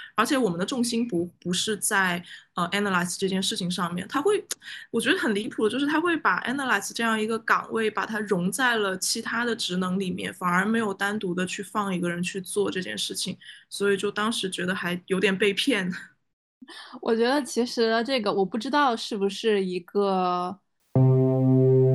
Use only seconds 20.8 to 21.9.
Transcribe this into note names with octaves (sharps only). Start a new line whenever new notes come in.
C3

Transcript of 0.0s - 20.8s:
而且我们的重心不不是在呃 analyze 这件事情上面，他会，我觉得很离谱的就是他会把 analyze 这样一个岗位把它融在了其他的职能里面，反而没有单独的去放一个人去做这件事情，所以就当时觉得还有点被骗。我觉得其实这个我不知道是不是一个。